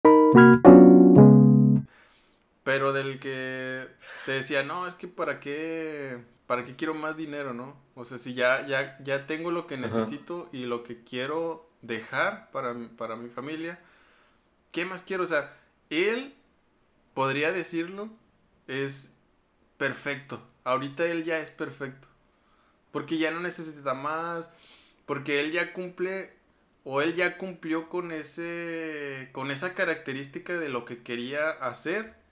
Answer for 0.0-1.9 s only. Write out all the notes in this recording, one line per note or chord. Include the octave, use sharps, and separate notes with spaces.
D#4 A#4 B5
C3 A#3 F#4 B5 F6 G#6
F#3 B3 C#4 D4 F4 F#4
C#3 G#3 B3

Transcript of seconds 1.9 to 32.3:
Pero del que te decía, no, es que para qué. ¿Para qué quiero más dinero, no? O sea, si ya, ya, ya tengo lo que necesito y lo que quiero dejar para, para mi familia, ¿qué más quiero? O sea, él, podría decirlo, es perfecto. Ahorita él ya es perfecto. Porque ya no necesita más. Porque él ya cumple. O él ya cumplió con ese. con esa característica de lo que quería hacer.